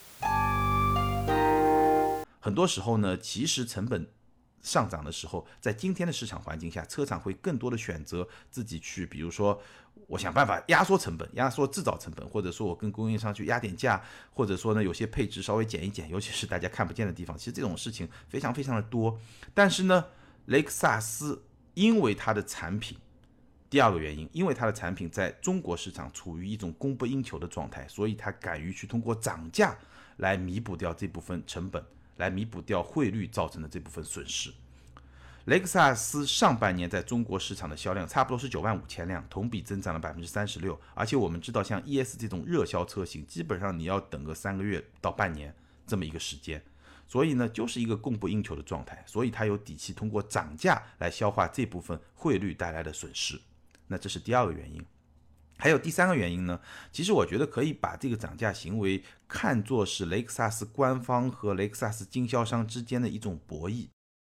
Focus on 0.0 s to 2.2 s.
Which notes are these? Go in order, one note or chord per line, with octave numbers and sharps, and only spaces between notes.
G1 G#5 A5 D6
F5
D#3 F4 G4 D#5 A#5